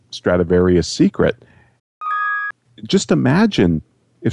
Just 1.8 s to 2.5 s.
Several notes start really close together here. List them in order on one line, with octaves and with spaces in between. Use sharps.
D#6 D6 G#6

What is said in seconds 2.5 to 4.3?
Just imagine if